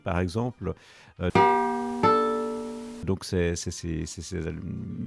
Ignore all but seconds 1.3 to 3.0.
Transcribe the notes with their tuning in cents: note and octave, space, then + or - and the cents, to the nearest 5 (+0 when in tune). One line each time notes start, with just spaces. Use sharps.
A#3 +45 G4 +0
D4 +0 A4 +0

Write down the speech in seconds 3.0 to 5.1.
donc c'est euh,